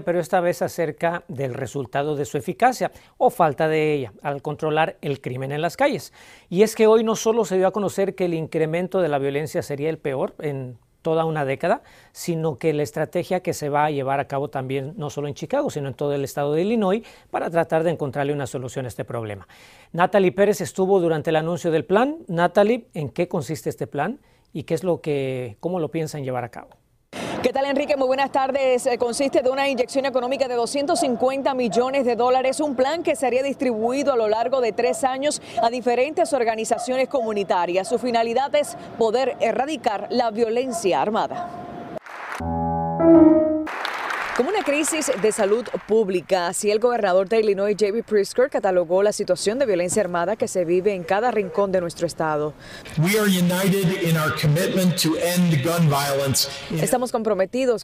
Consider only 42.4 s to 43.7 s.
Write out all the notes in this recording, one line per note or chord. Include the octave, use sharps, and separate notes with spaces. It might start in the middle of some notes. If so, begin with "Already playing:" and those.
Already playing: E2
E4
D#4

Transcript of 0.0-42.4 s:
pero esta vez acerca del resultado de su eficacia o falta de ella al controlar el crimen en las calles. Y es que hoy no solo se dio a conocer que el incremento de la violencia sería el peor en toda una década, sino que la estrategia que se va a llevar a cabo también no solo en Chicago, sino en todo el estado de Illinois para tratar de encontrarle una solución a este problema. Natalie Pérez estuvo durante el anuncio del plan. Natalie, ¿en qué consiste este plan y qué es lo que, cómo lo piensan llevar a cabo? ¿Qué tal, Enrique? Muy buenas tardes. Eh, consiste de una inyección económica de 250 millones de dólares, un plan que sería distribuido a lo largo de tres años a diferentes organizaciones comunitarias. Su finalidad es poder erradicar la violencia armada.